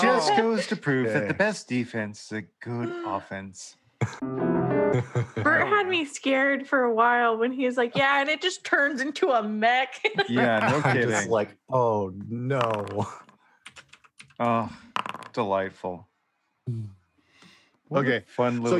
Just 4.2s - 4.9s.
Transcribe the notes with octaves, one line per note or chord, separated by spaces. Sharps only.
C3
F3 B3 E4
C2
C3 G#3 D4